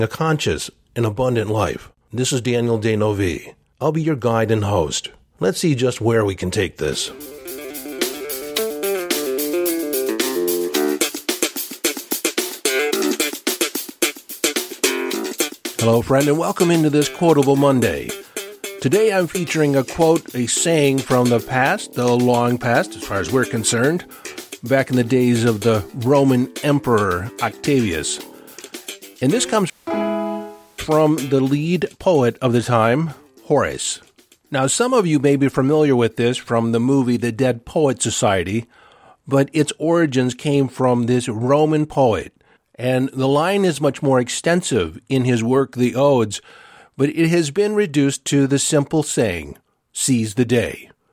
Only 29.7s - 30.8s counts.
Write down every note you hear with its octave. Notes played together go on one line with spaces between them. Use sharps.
G#3 E4 G#4